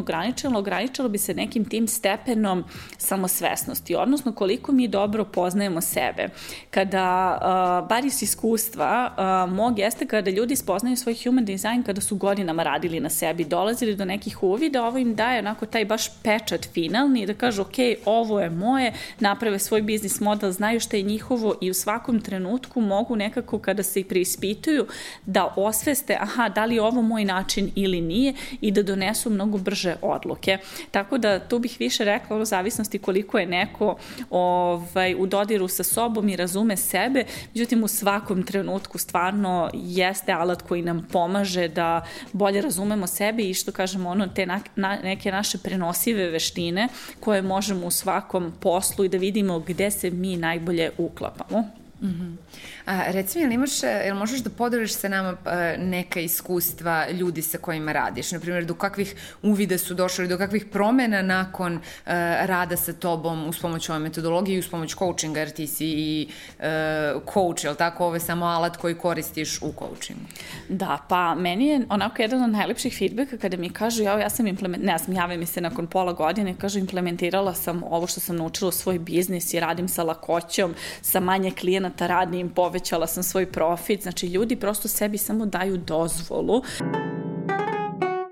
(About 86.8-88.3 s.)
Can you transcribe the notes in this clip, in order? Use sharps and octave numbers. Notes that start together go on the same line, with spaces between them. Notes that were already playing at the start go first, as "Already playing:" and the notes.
Already playing: F2 C#3 E3 G3
A4
G4
G#4
A4
G#4
F#4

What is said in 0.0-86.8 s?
ograničila, ograničilo bi se nekim tim stepenom samosvesnosti, odnosno koliko mi dobro poznajemo sebe. Kada, a, bar iz iskustva, a, mog jeste kada ljudi spoznaju svoj human design kada su godinama radili na sebi, dolazili do nekih uvida, ovo im daje onako taj baš pečat finalni, da kažu, ok, ovo je moje, naprave svoj biznis model, znaju šta je njihovo i u svakom trenutku mogu nekako kada se i preispituju da osveste, aha, da li je ovo moj način ili nije i da donesu mnogo brže odluke. Tako da tu bih više rekla o zavisnosti koliko je neko ovaj, u dodiru sa sobom i razume sebe, međutim u svakom trenutku stvarno jeste alat koji nam pomaže da bolje razumemo sebe i što kažemo ono, te na, na, neke naše prenosive veštine koje možemo u svakom poslu i da vidimo gde se mi najbolje uklapamo. Mm -hmm. A, reci mi, jel, imaš, jel možeš da podeliš sa nama a, neka iskustva ljudi sa kojima radiš? Naprimjer, do kakvih uvida su došli, do kakvih promena nakon a, rada sa tobom uz pomoć ove metodologije i uz pomoć coachinga, jer ti si i a, coach, jel tako? Ovo je samo alat koji koristiš u coachingu. Da, pa meni je onako jedan od najlepših feedbacka kada mi kažu, ja, ja sam implement, ne znam, jave mi se nakon pola godine, kažu implementirala sam ovo što sam naučila u svoj biznis i radim sa lakoćom, sa manje klijenata radim, povećala sam svoj profit, znači ljudi prosto sebi samo daju dozvolu